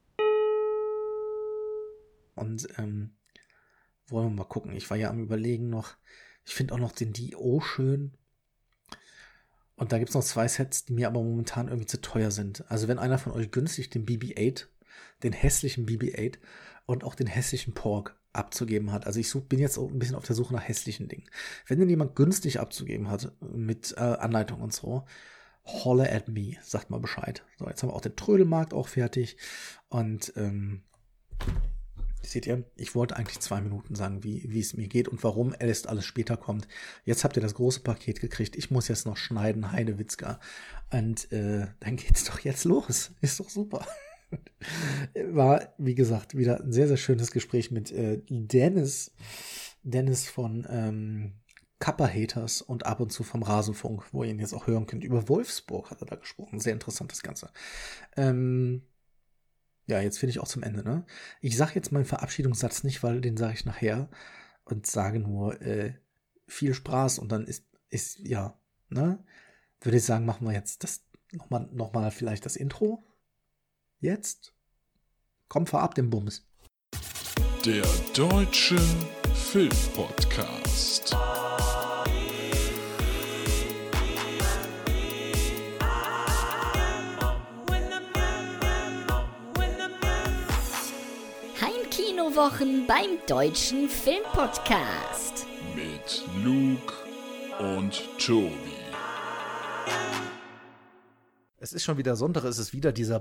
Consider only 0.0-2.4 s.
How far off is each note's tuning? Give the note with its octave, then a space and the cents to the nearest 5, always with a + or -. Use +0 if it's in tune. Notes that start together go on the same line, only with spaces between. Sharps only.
A4 -45